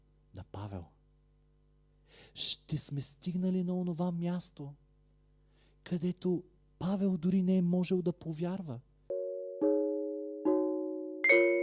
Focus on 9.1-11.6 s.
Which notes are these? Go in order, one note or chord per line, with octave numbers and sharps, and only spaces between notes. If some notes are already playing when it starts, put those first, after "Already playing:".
Already playing: F#4 A#4 C#5
D#4 G#4 C#5
D#4 F#4 C#5
C7
F4 A#4 C#5 C#7